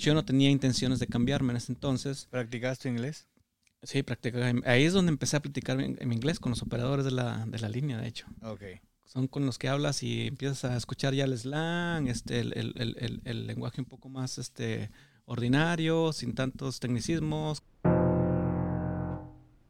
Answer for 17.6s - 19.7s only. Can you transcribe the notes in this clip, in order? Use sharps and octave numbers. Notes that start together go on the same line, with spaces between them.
F1 B2 F3